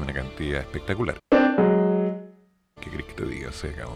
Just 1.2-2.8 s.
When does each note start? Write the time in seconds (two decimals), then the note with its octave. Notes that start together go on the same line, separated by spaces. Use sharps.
1.32 C4 D4
1.58 F#3 G#3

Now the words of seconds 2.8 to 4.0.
que crees que te diga, Sega?